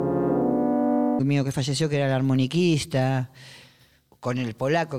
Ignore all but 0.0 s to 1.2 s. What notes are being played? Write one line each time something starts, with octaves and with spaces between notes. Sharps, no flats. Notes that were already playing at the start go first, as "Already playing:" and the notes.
Already playing: D2 C#3 F3
B3 D4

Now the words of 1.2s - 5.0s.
mío que falleció, que era el armoniquista, con el polaco,